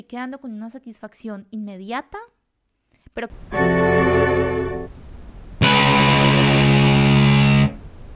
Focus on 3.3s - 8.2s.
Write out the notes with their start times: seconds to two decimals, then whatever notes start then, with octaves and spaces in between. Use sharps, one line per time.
3.53 F2 C3 F3 F#4 A4 D5
5.62 C#2 B4